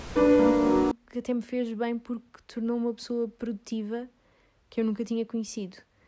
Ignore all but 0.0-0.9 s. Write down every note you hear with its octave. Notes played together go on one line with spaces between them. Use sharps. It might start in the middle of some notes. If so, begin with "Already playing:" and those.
D4 B4
A#3
F#3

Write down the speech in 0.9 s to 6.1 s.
que até me fez bem porque tornou uma pessoa produtiva que eu nunca tinha conhecido.